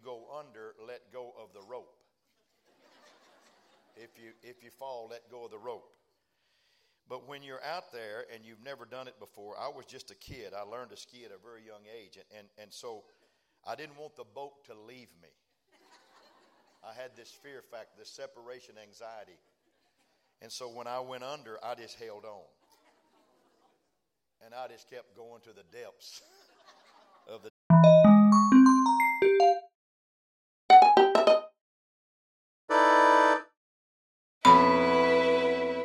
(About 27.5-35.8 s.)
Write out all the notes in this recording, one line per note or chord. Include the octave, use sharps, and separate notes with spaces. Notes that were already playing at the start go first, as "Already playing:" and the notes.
E3
D#5
G#3
C#6
C4
C6
A#5
C7
G4
F5
F#5
G#5
G4
E5
D#5
D#4 E4 A4 B4 D5
F2 B2 C#4 E4 B4 B5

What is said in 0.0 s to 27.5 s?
go under, let go of the rope. If you, if you fall, let go of the rope. But when you're out there and you've never done it before, I was just a kid. I learned to ski at a very young age. And, and, and so I didn't want the boat to leave me. I had this fear factor, this separation anxiety. And so when I went under, I just held on. And I just kept going to the depths of the